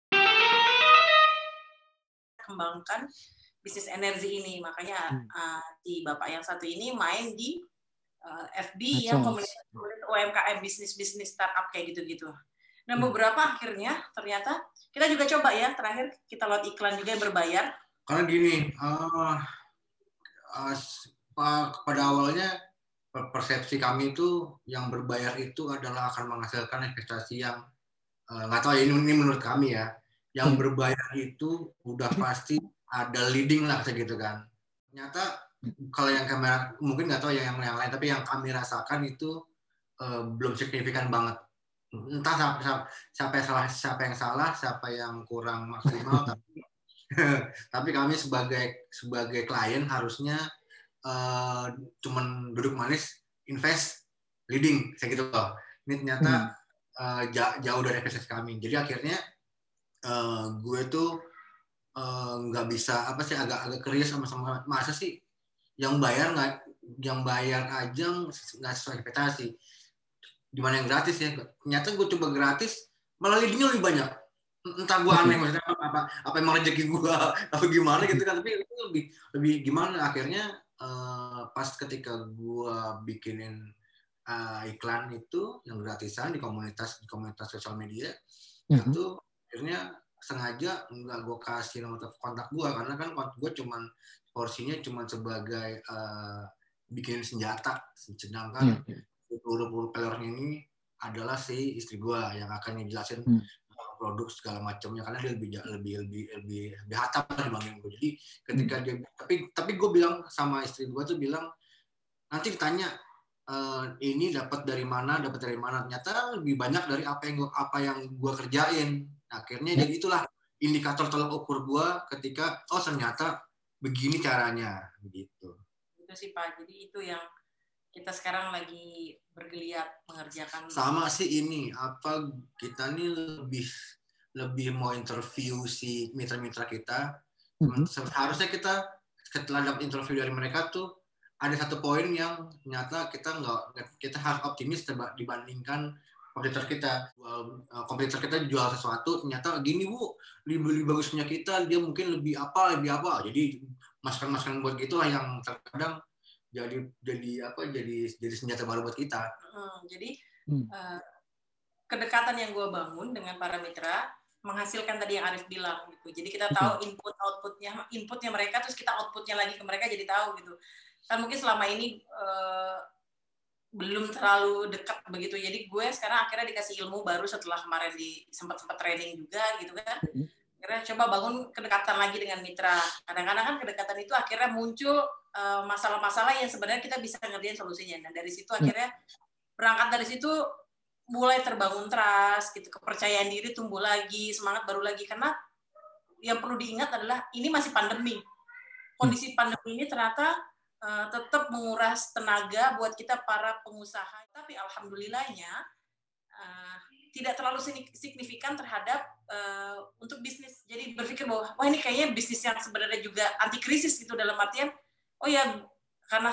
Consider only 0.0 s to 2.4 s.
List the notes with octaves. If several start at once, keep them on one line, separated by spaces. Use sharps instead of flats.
G4
A4
A#4
A#4
B4
D#5
E5
D#5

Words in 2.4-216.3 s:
kembangkan bisnis energi ini. Makanya Hmm. eh, si bapak yang satu ini main di eh, FB Medsos. yang komunitas komunitas UMKM bisnis-bisnis startup kayak gitu-gitu. Hmm. beberapa akhirnya ternyata kita juga coba ya terakhir kita lewat iklan juga yang berbayar. Karena gini, s- pa- pada awalnya persepsi kami itu yang berbayar itu adalah akan menghasilkan investasi yang eh, nggak tahu ya ini, ini menurut kami ya, yang Hmm. berbayar itu udah pasti ada leading lah segitu kan. Ternyata kalau yang kamera mungkin nggak tahu ya yang yang lain, tapi yang kami rasakan itu eh, belum signifikan banget. Entah siapa, siapa, siapa yang salah, siapa yang salah, siapa yang kurang maksimal, tapi tapi kami sebagai sebagai klien harusnya eh, cuman duduk manis invest leading kayak gitu loh. Ini ternyata eh, ja- jauh dari ekspektasi kami. Jadi akhirnya eh, gue tuh nggak bisa apa sih agak agak curious sama sama masa sih. Yang bayar nggak yang bayar aja nggak sesuai ekspektasi. Gimana yang gratis ya? Ternyata gue coba gratis malah leadingnya lebih banyak. Entah gue aneh maksudnya apa apa, apa emang rezeki gue apa gimana gitu kan. Tapi itu lebih lebih gimana? Akhirnya eh, pas ketika gue bikinin eh, iklan itu yang gratisan di komunitas di komunitas sosial media Mhm. itu akhirnya sengaja nggak gue kasih nomor telepon kontak gue karena kan gue cuman porsinya cuman sebagai eh, bikin senjata sedangkan iya. peluru-peluru pelornya ini adalah si istri gue yang akan ngejelasin Hmm. Produk segala macamnya karena dia lebih lebih lebih lebih lebih hatam dibanding gue jadi ketika dia tapi tapi gue bilang sama istri gue tuh bilang nanti ditanya "Eh, ini dapat dari mana dapat dari mana? Ternyata lebih banyak dari apa yang gua, apa yang gue kerjain. Nah, akhirnya Ya. jadi itulah indikator tolak ukur gue ketika oh ternyata begini caranya. Gitu. Itu sih Pak. Jadi itu yang kita sekarang lagi bergeliat mengerjakan. sama sih ini apa kita nih lebih lebih mau interview si mitra-mitra kita Mhm. seharusnya kita setelah dapat interview dari mereka tuh ada satu poin yang ternyata kita nggak kita harus optimis dibandingkan kompetitor kita jual uh, kompetitor kita jual sesuatu ternyata gini bu lebih, lebih bagus punya kita dia mungkin lebih apa lebih apa jadi masukan masukan buat gitulah yang terkadang jadi jadi apa jadi jadi senjata baru buat kita hmm, jadi hmm. Uh, kedekatan yang gue bangun dengan para mitra menghasilkan tadi yang Arif bilang gitu. Jadi kita tahu input outputnya inputnya mereka terus kita outputnya lagi ke mereka jadi tahu gitu. Kan mungkin selama ini uh, belum terlalu dekat begitu. Jadi gue sekarang akhirnya dikasih ilmu baru setelah kemarin di sempat sempat training juga gitu kan. Akhirnya coba bangun kedekatan lagi dengan mitra. Kadang-kadang kan kedekatan itu akhirnya muncul eh, masalah-masalah uh, yang sebenarnya kita bisa ngerjain solusinya. Dan dari situ akhirnya berangkat dari situ mulai terbangun trust gitu. Kepercayaan diri tumbuh lagi semangat baru lagi. Karena yang perlu diingat adalah ini masih pandemi. Kondisi pandemi ini ternyata uh, tetap menguras tenaga buat kita para pengusaha. Tapi alhamdulillahnya uh, tidak terlalu signifikan terhadap uh, untuk bisnis jadi berpikir bahwa wah ini kayaknya bisnis yang sebenarnya juga anti krisis gitu dalam artian oh ya karena